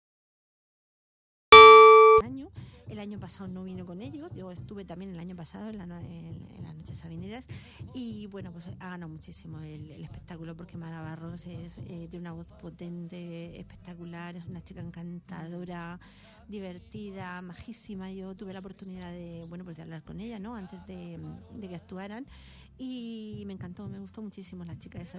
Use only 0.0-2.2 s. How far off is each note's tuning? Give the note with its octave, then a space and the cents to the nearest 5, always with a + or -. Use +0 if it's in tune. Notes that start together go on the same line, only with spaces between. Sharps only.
A4 +0 D6 -20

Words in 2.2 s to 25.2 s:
año. El año pasado no vino con ellos, yo estuve también el año pasado en, la en- las noches sabineras y bueno, pues ha ganado muchísimo el, espectáculo porque Mara Barros es, eh, tiene una voz potente, espectacular, es una chica encantadora, divertida, majísima. Yo tuve la oportunidad de, bueno, pues de hablar con ella, ¿no? Antes de, de que actuaran y me encantó, me gustó muchísimo la chica esa.